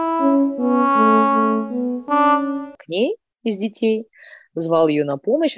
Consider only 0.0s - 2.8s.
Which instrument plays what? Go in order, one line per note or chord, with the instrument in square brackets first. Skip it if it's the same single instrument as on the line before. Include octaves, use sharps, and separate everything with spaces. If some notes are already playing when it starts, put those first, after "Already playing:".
Already playing: [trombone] E4
[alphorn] C#4
[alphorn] B3 [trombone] C#4
[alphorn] A3
A3
B3
[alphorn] C#4 [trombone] D4